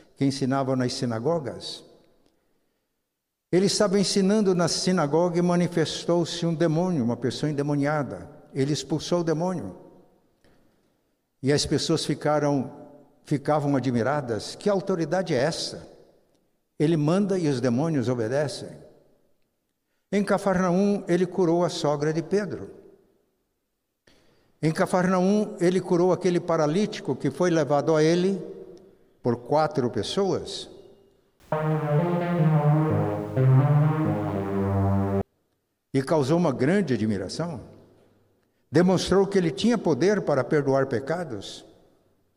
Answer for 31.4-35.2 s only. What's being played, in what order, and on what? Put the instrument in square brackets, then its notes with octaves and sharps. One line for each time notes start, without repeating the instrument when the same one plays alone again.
[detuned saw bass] D#3
D3
F3
F3
D#3
D3
D#3
G#2
C3
D3
D#3
G#2
G2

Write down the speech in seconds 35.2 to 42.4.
e causou uma grande admiração. Demonstrou que ele tinha poder para perdoar pecados.